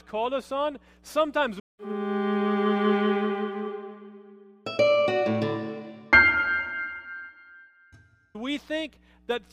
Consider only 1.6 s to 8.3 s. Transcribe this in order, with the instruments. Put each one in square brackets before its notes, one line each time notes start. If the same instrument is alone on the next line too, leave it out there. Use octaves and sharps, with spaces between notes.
[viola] G#3 G4
[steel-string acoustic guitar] E5
D5
F#4
A2
D3
[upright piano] F6 G6 C7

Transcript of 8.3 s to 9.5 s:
we think that